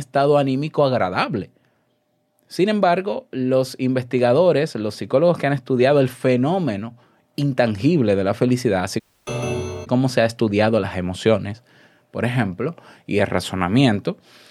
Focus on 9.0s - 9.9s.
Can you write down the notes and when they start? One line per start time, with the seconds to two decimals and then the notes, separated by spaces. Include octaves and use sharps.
9.27 D2 B2 A3
9.42 F#1 A3 F#4 E5